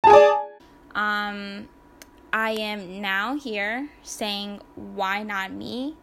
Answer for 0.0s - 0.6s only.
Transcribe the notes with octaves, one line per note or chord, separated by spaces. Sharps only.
G#4 D5 G#5 A5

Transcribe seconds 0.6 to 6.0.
Um I am now here saying, why not me?